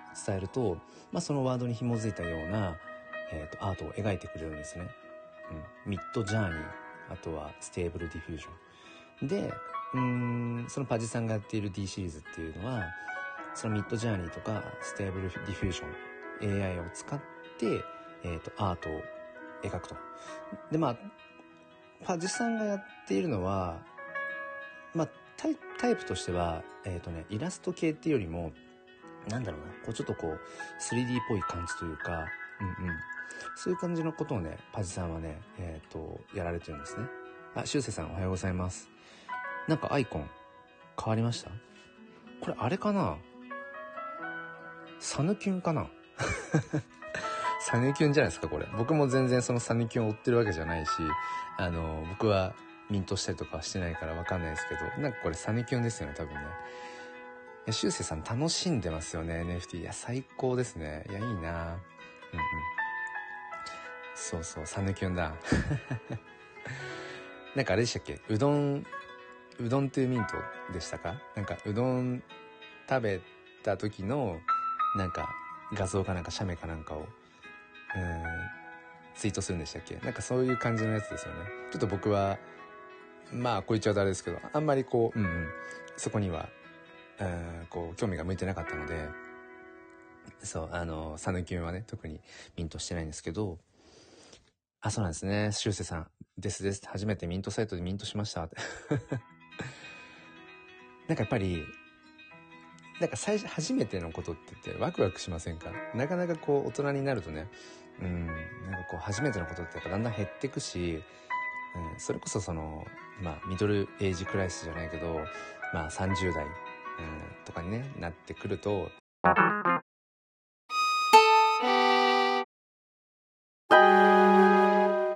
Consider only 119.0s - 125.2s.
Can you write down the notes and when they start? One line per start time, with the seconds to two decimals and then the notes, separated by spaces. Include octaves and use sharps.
119.24 F2 F#3
119.36 E3 F#3 G3 A4
119.50 G#3
119.65 F3 C4 F4
120.71 D#6
121.13 A4
121.61 B3 G4
123.71 G3 F#4 G#4 D#5 G5 G#5 B5